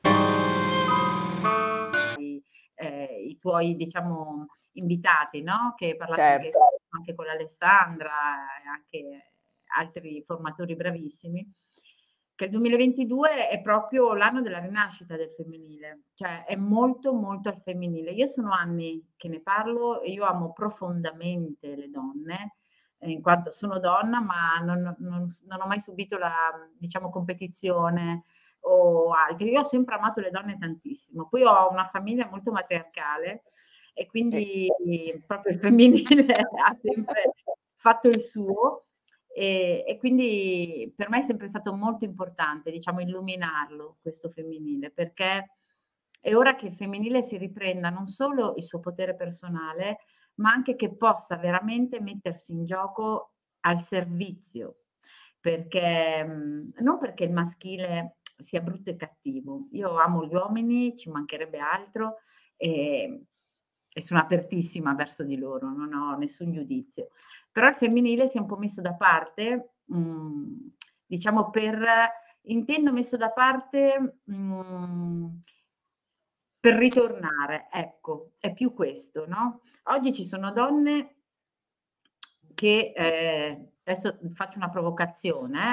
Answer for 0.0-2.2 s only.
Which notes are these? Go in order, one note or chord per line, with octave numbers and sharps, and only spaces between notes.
G#2 E3 F#3 G3 C5 C#6
B5 D#6
A3 C#6 D#6
D4 F4 D5 F#6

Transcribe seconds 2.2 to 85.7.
i eh, i tuoi, diciamo, invitati, no? Che parlate certo. anche, anche, con Alessandra e anche altri formatori bravissimi, che il 2022 è proprio l'anno della rinascita del femminile, cioè è molto molto al femminile. Io sono anni che ne parlo e io amo profondamente le donne, in quanto sono donna, ma non, non, non ho mai subito la, diciamo, competizione o altri. Io ho sempre amato le donne tantissimo. Poi ho una famiglia molto matriarcale e quindi proprio il femminile ha sempre fatto il suo. E, e, quindi per me è sempre stato molto importante, diciamo, illuminarlo, questo femminile, perché è ora che il femminile si riprenda non solo il suo potere personale, ma anche che possa veramente mettersi in gioco al servizio, perché non perché il maschile sia brutto e cattivo. Io amo gli uomini, ci mancherebbe altro e, e sono apertissima verso di loro, non ho nessun giudizio. Però il femminile si è un po' messo da parte, mh, mm, diciamo per, intendo messo da parte mh, mm, per ritornare, ecco, è più questo, no? Oggi ci sono donne che eh, adesso faccio una provocazione,